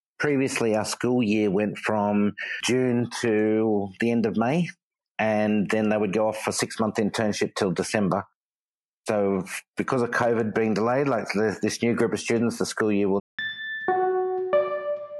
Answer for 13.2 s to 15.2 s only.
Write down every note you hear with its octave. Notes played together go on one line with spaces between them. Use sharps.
A6
F#4
D5